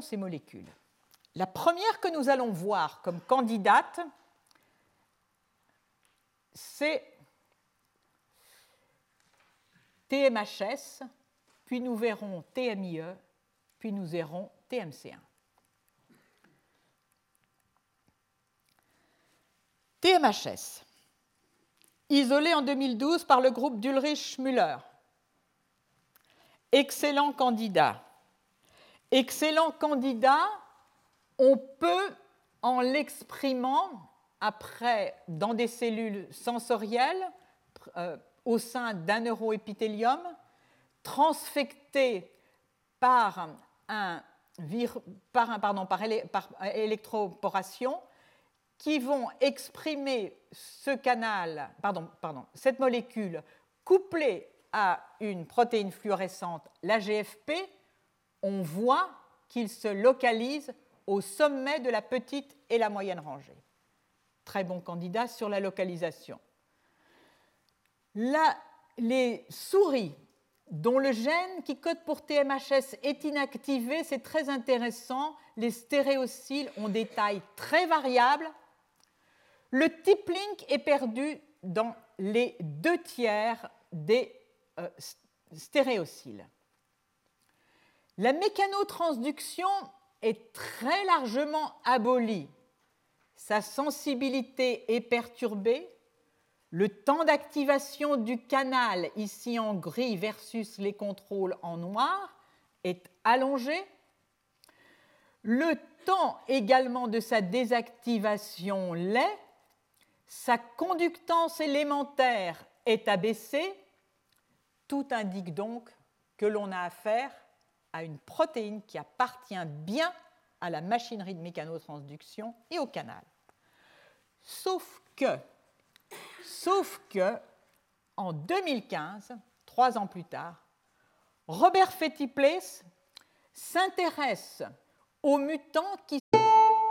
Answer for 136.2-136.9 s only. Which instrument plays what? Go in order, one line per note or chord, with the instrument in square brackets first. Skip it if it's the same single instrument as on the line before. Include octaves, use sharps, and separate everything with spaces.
[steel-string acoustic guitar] A4